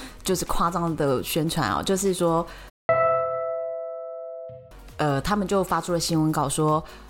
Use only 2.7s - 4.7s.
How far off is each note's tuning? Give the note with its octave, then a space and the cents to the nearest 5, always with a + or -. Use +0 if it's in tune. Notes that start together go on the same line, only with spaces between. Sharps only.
C5 -40 E5 +0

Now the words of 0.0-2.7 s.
就是夸张的宣传哦，就是说，